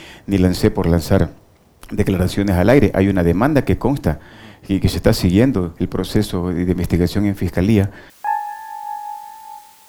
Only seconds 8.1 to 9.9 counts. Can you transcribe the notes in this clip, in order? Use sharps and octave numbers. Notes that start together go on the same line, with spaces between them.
G#5 A5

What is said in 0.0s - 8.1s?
ni lancé por lanzar declaraciones al aire. Hay una demanda que consta y que se está siguiendo el proceso de investigación en fiscalía